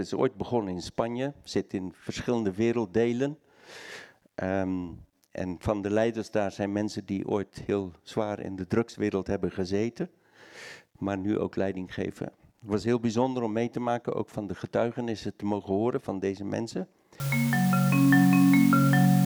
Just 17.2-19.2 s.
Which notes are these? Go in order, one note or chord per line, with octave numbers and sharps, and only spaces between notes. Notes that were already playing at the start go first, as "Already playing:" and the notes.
Already playing: C#3
A#3
F#3
C#3
C#4
F#3
C#4
A#3
C#3
F#3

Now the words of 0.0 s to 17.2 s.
Het is ooit begonnen in Spanje. Zit in verschillende werelddelen. Ehm, en van de leiders daar zijn mensen die ooit heel zwaar in de drugswereld hebben gezeten, maar nu ook leiding geven. Het was heel bijzonder om mee te maken, ook van de getuigenissen te mogen horen van deze mensen.